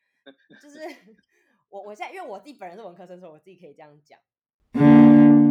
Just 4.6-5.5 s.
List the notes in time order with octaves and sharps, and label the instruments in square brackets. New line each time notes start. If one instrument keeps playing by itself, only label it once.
[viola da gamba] D3 A#3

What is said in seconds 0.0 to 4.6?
就是我我现在因为我自己本人是文科生，所以我自己可以这样讲，